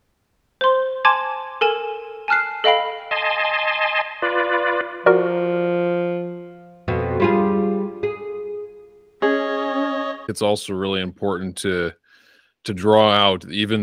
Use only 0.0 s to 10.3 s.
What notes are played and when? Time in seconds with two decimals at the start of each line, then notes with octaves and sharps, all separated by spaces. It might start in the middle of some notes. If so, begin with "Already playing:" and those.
0.61 C5 C6
1.05 G#5 A5 C6 D6 G#6
1.61 A4 A#4 G#5 E7
2.28 G#5 A5 F6 F#6 C7
2.64 A4 D#5 F5 G5 B5 C7
3.11 D#5 G#5 A5 C6
4.22 F4 B4 D5
5.06 F3 F#4 A#4 D5
6.88 F2 B2
7.20 G3 F4 G#4
8.03 G#4
9.22 C#4 G#4 C#5 D#5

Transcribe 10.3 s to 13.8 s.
it's also really important to to draw out even